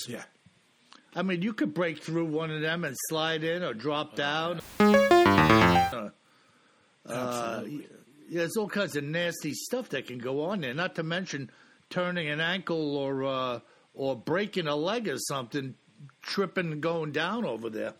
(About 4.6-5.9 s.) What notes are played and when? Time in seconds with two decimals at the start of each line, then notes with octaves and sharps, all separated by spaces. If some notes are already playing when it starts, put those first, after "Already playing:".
4.80 G#3
4.94 C#5
5.11 F4
5.25 G2
5.38 D#2
5.49 A2
5.61 F2
5.75 G5